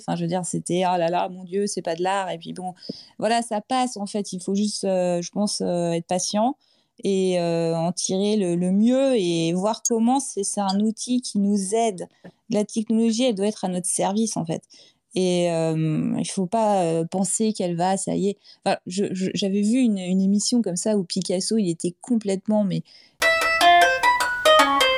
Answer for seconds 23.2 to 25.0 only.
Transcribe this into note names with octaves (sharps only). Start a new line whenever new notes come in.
E5
E5
F4
C5
B5
F#6
D#5
C#4
C5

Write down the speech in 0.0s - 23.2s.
Enfin, je veux dire, c'était oh là là, mon Dieu, c'est pas de l'art. Et puis bon, voilà, ça passe en fait. Il faut juste, euh, je pense, euh, être patient et euh, en tirer le, le mieux et voir comment c'est un outil qui nous aide. La technologie, elle doit être à notre service en fait. Et euh, il faut pas euh, penser qu'elle va, ça y est. Enfin, j'avais vu une, une émission comme ça où Picasso, il était complètement mais